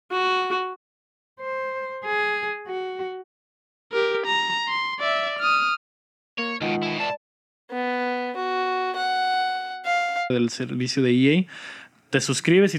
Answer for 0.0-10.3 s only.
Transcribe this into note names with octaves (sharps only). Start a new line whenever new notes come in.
F#4
C5
G#4
F#4
G4 A#4
A#5
C6
D5 E5
D#6 F6
A#3 C#5
C#2 B2 D#3 G#3 F4 F#5
B2 E4
D5 A5
B3
F#4
F#5
F5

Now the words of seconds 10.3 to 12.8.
del servicio de EA. Te suscribes y